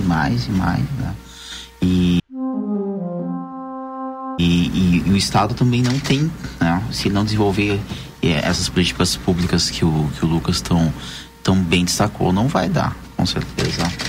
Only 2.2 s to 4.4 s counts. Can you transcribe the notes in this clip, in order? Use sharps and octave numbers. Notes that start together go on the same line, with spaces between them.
C4
G#3
G#3
G3
F3
C4